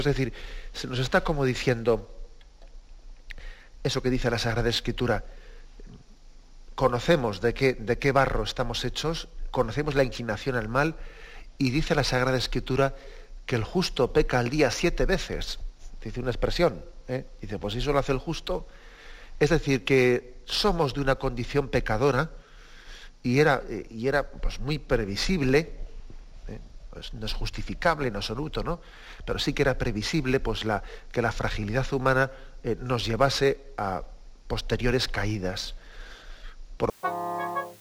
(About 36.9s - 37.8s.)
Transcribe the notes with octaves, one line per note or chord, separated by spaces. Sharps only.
G#2 F3 F#4
C#5
C#5